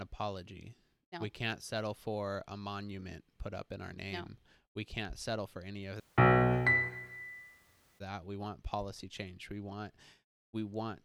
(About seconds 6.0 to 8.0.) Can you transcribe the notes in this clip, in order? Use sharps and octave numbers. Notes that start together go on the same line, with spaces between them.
B1
B6